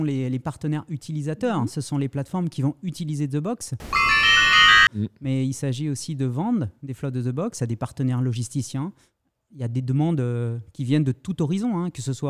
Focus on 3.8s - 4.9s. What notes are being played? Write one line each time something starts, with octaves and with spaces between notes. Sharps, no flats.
C#6 D6 E6 C7 D#7
A6 D7
E6 A#6 E7 G7
F#6
D#6 A#6 C7 D#7 F#7 G7
G6 G#6 A#6 B6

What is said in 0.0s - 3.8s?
les, partenaires utilisateurs. Mhm. Ce sont les plateformes qui vont utiliser The Box.